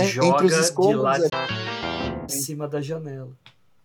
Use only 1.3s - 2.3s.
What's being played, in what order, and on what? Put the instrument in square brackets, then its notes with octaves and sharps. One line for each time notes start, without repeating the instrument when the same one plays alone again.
[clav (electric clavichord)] C3 E3 E4 [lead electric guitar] C5
[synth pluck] A2 F6 [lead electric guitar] F#3 [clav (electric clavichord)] C#5
[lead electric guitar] G3 [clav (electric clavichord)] A#3
[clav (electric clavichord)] E2 F5
[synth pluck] D2 A#2 C4